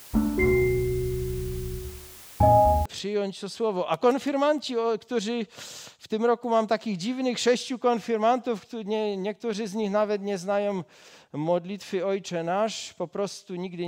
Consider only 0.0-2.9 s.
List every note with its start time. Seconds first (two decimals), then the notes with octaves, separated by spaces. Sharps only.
0.14 G#1 A3 D4
0.38 D1 B1 F#4 C7
2.40 G2 A#2 C4 D#5 G#5
2.65 A#1 D#2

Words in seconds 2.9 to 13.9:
przyjąć to słowo. A konfirmanci, którzy w tym roku mam takich dziwnych sześciu konfirmantów, nie, niektórzy z nich nawet nie znają modlitwy Ojcze Nasz, po prostu nigdy